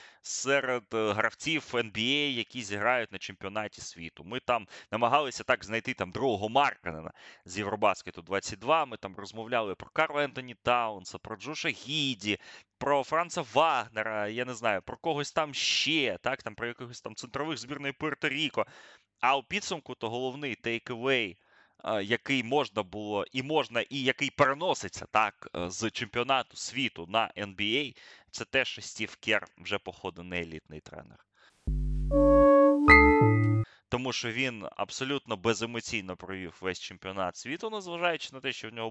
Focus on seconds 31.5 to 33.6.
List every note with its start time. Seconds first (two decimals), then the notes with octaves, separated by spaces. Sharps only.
31.67 G1
32.12 D4 C#5
32.88 C#2 A4 D#6 B6 C7
33.21 A2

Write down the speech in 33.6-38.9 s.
Тому що він абсолютно беземоційно провів весь чемпіонат світу, незважаючи на те, що в нього